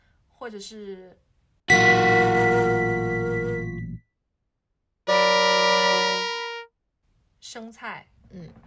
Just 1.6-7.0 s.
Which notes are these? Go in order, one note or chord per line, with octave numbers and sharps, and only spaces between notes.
A1 A#2 F#3 F4 F#4 A#4 B6
F#3 A#4 D5 B5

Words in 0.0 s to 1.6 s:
或者是